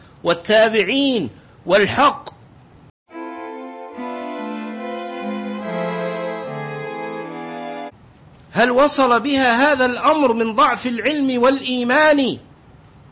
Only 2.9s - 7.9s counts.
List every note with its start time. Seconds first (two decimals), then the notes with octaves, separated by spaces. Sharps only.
3.11 C4 E4 F4 A4
3.95 B3 D4 F4 B4 E5
4.37 A3
4.78 C4 F4 B4
5.19 G#3
5.61 F3 A3 E4 G#4 C5 E5
6.44 D3 A3 C4 G#4
6.85 E3
7.27 B3 D4 G#4 D5 F5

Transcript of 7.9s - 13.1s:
هل وصل بها هذا الأمر من ضعف العلم والإيمان؟